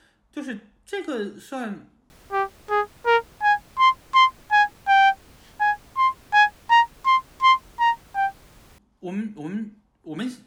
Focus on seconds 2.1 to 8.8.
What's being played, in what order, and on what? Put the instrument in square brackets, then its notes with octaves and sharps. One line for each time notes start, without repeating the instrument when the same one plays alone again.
[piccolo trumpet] G4
G#4
A#4
G#5
C6
C6
G#5
G5
G#5
C6
G#5
A#5
C6
C6
A#5
G5